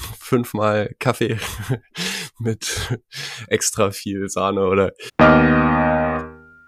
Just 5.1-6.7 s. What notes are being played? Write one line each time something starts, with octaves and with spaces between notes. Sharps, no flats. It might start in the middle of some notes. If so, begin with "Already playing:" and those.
D#2 B3 D#5 D6 F6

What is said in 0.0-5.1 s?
Fünfmal Kaffee mit extra viel Sahne oder